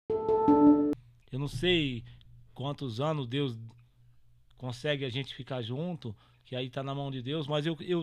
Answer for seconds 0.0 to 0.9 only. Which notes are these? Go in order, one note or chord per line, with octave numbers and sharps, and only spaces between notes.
A4
A4
D4
D4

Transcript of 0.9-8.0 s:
eu não sei quantos anos Deus consegue a gente ficar junto, que aí tá na mão de Deus, mas eu, eu